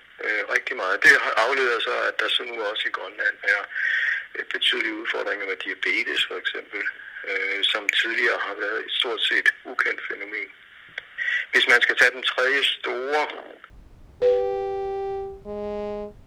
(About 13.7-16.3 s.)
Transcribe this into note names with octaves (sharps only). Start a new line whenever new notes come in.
G4 B4
G#3